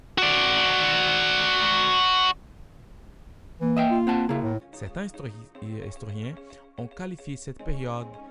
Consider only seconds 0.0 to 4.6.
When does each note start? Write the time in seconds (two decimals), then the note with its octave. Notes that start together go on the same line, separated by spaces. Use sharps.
0.18 F#4 D5
3.61 E3 A#3
3.77 D#5 E5 G5
3.91 F4
4.07 C4 F#5 A5
4.29 C#3 A#3 E4
4.42 A2